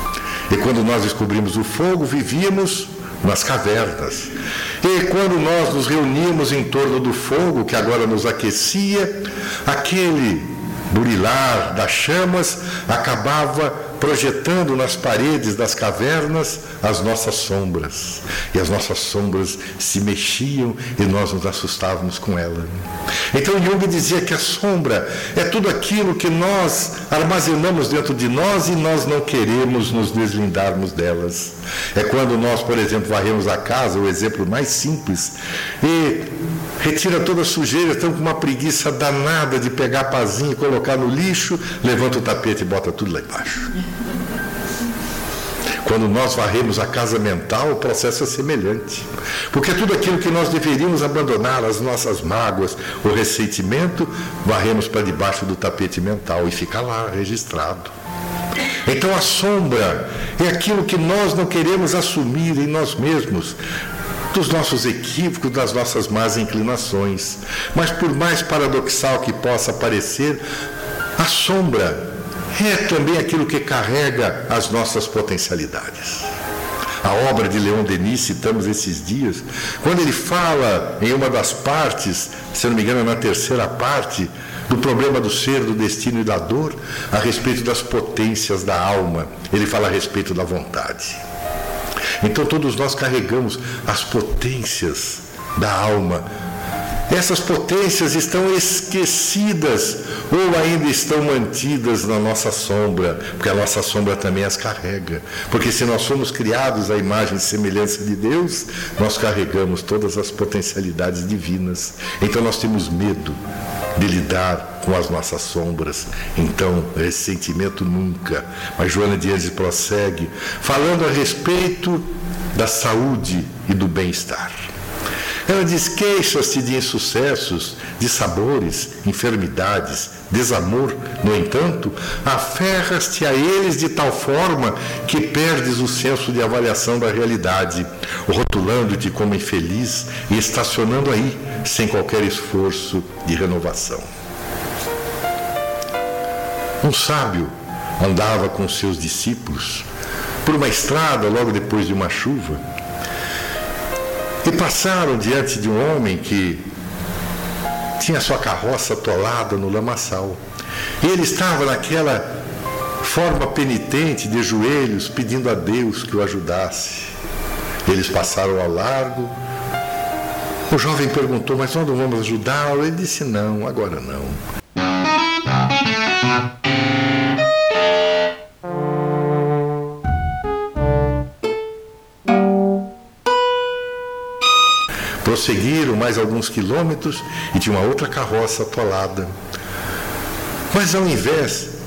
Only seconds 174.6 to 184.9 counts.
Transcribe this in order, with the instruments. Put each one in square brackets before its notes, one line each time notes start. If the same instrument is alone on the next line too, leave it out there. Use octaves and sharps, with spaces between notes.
[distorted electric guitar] F#2
D#4
E4
C2
C#4
A3
F#4
B2
[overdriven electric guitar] C#3 G4
D#5
A4 D#5
[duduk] D3 [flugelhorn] F3
[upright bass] E1 D2 [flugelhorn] F#5
[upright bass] C#4 [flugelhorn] G#4
[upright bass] C2 [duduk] D3 [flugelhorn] D4
[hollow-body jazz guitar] A4
[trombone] G3 [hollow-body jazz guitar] A#3 F#5 G#5
[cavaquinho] B4
[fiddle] D#6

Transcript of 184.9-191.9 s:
Prosseguiram mais alguns quilômetros e tinha uma outra carroça atolada. Mas ao invés